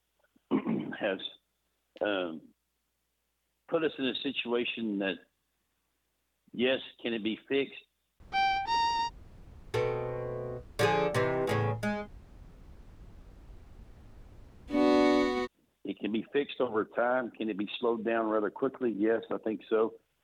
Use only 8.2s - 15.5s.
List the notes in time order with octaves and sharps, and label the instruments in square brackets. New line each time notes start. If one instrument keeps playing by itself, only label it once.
[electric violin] G5
A#5
[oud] B2 A3 C4
D3 F3 G#4
C3 E3 D#4
E2 A2 C#3
G#3
[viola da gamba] B3 F#4 [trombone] D4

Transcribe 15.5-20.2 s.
It can be fixed over time. Can it be slowed down rather quickly? Yes, I think so.